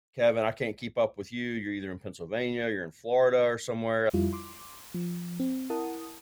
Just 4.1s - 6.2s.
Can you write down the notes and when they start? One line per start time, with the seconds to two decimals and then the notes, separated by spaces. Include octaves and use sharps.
4.14 F2 G3 E4 F4
4.33 C6 D6
4.94 F3
5.40 C4
5.70 E4 A#4 F#5 A5 D#6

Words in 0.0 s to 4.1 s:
Kevin, I can't keep up with you. You're either in Pennsylvania, you're in Florida or somewhere.